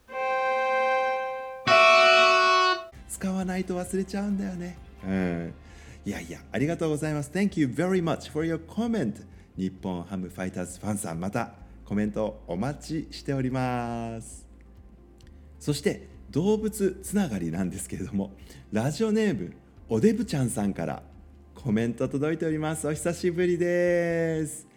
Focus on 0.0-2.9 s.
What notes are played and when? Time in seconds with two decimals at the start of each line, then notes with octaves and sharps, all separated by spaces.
0.12 C5 G5
1.68 F#4 E5 D6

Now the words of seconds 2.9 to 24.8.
使わないと忘れちゃうんだよね。うん。いやいやありがとうございます。Thank you very much for your comment 日本ハムファイターズファンさん。またコメントお待ちしております。そして動物つながりなんですけれどもラジオネームおでぶちゃんさんからコメント届いております。お久しぶりです。